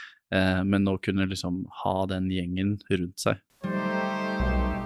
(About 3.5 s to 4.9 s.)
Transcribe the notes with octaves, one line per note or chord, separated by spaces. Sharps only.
G3 A3 D#4 G4 C5
B1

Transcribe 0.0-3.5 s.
men å kunne liksom ha den gjengen rundt seg.